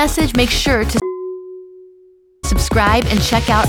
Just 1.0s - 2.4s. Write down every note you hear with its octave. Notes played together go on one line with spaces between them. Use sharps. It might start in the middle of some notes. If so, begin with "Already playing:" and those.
F#4